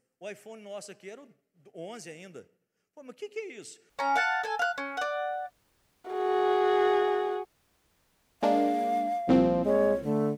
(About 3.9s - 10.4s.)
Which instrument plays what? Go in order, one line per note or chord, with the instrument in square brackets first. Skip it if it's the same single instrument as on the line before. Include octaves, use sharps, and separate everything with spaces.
[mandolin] C#4 A#5
F5 F#5 A5
A4 G#5
F5 F#6
C#4
D5 F#5
[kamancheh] F#4 G#4
[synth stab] G#3 A#3 D4 [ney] F5
[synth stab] C2 A#2 C4 [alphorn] F3
[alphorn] G#3 [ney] C#5
[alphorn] D3 [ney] A3